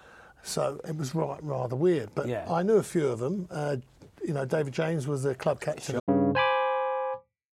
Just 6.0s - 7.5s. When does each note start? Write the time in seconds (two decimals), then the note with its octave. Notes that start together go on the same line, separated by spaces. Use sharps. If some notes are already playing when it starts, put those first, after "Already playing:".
6.08 G2 C#3
6.35 C5 G#5 B5 D6